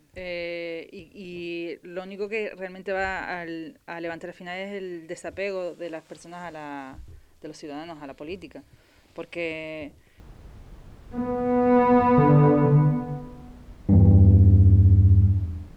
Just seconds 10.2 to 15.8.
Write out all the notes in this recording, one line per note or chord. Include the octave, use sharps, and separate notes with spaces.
B3
D3
E2 G2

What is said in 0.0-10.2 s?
Eh, y, lo único que realmente va a levantar al final es el desapego de las personas a la, de los ciudadanos a la política. Porque